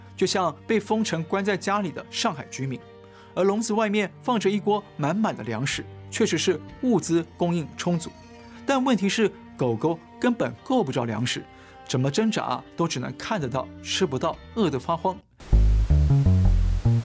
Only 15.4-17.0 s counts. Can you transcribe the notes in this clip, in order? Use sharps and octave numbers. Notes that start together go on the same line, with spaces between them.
G#1
D2
C#3
F#2
F1
A#2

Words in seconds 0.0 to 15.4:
就像被封城关在家里的上海居民，而笼子外面放着一锅满满的粮食，确实是物资供应充足。但问题是，狗狗根本够不着粮食，怎么挣扎都只能看得到，吃不到，饿得发慌。